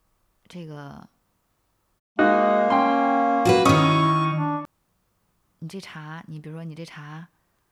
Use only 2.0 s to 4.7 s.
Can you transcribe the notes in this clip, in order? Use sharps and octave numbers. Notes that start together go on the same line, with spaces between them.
G#3 A#3 D#4 F#4
C#4 G5 C6
F#4 G#4 B4
D#3 C#4 D#4 E4 C#6 D#6
D4